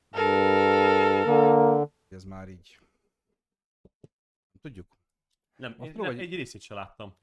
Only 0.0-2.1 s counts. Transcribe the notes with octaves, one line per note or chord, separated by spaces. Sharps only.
G2 A4 A#4
D3 A#3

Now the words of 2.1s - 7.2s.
ez már így... Tudjuk. Nem, Azt én, próbálj- nem egy részét se láttam.